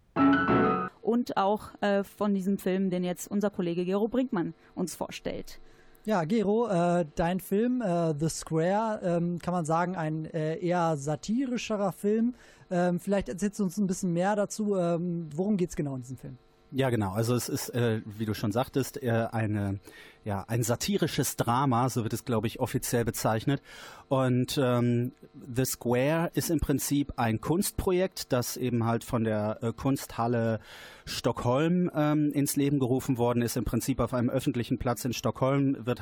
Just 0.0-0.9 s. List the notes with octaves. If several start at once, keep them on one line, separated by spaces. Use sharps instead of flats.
F#2 C#3 E3 E6
F#6
C#2 B2 F#3 A3 E6
D#6